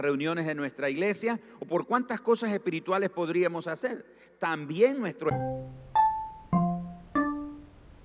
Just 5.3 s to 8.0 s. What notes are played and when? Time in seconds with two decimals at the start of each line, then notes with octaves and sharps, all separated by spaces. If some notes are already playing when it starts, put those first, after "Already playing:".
5.31 C3
5.95 A5
6.53 F3
7.15 D4